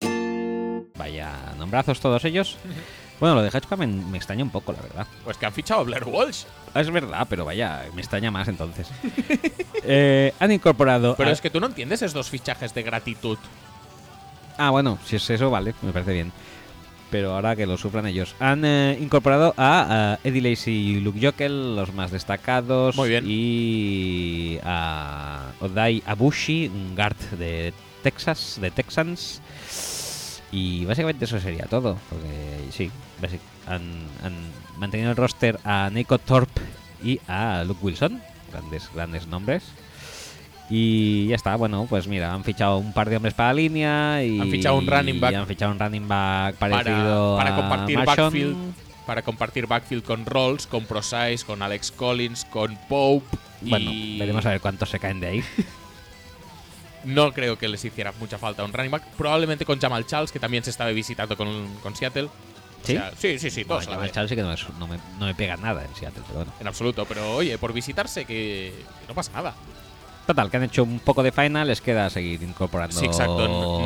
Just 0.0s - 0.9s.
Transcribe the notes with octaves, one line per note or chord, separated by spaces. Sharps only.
F#2 A#3 F4 A#4 A5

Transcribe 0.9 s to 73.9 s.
Vaya nombrazos todos ellos. Bueno, lo de Hodgka me, me extraña un poco, la verdad. Pues que han fichado a Blair Walsh. Es verdad, pero vaya, me extraña más entonces. Eh, han incorporado. Pero a- es que tú no entiendes esos dos fichajes de gratitud. Ah, bueno, si es eso, vale, me parece bien. Pero ahora que lo sufran ellos. Han eh, incorporado a, Eddie Lacy y Luke Jokel, los más destacados. Muy bien. Y a Odai Abushi, un guard de Texas, de Texans. Y básicamente eso sería todo. Porque sí, han, han mantenido el roster a Nico Thorpe y a Luke Wilson. Grandes, grandes nombres. Y ya está, bueno, pues mira, han fichado un par de hombres para la línea y Han fichado un running back. han fichado un running back Para, parecido para a compartir Marshawn. backfield. Para compartir backfield con Rolls, con Prosize, con Alex Collins, con Pope. Bueno, y veremos a ver cuántos se caen de ahí. No creo que les hiciera mucha falta un running back. Probablemente con Jamal Charles, que también se estaba visitando con, con Seattle. O ¿Sí? sea, sí, sí, sí, todos Jamal saben. Charles sí que no, es- no me, no me pega nada en Seattle, pero bueno. En absoluto. Pero oye, por visitarse, que, que no pasa nada. Total, que han hecho un poco de final, les queda seguir incorporando Sí, exacto, no-